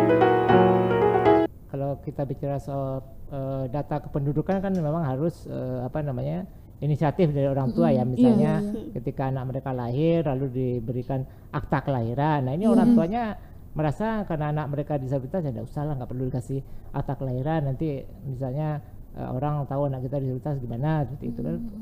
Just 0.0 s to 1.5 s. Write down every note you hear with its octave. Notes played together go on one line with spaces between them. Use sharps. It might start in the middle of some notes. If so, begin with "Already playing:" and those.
Already playing: A#2 F#3 D#4 E4 G#4
B4
F#4 A#4
A#2 F#3 F#4 A#4
A#4
G#4
F#4
E4 G#4